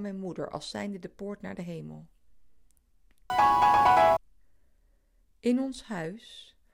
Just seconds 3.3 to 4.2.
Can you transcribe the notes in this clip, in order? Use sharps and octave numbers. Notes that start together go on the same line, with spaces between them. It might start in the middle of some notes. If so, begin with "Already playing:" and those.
Already playing: F#5 B5
G#5 C#6
G#5 C#6
G#5 C#6
F#5 B5
E5 G#5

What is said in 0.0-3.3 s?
mijn moeder als zijnde de poort naar de hemel.